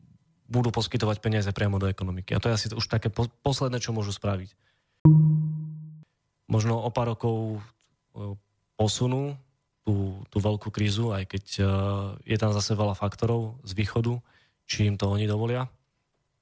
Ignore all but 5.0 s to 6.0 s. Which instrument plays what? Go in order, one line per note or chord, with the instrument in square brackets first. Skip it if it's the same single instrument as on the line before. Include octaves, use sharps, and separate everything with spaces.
[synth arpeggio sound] D#3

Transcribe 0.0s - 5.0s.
budú poskytovať peniaze priamo do ekonomiky. A to je asi už také po, posledné, čo môžu spraviť